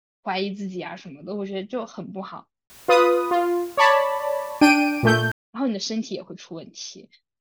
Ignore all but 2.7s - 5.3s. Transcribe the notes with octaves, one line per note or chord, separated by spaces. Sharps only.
F4 B4 D#6
F4
C#5 D5 A5 B5
D4 G5 D7 D#7
A#2 A3 G6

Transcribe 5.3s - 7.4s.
然后你的身体也会出问题，